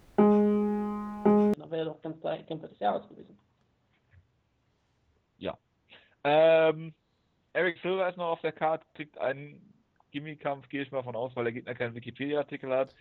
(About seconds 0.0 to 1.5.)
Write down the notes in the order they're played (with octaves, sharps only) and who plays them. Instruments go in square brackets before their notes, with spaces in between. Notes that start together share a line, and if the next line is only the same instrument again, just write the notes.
[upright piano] G#3
G#3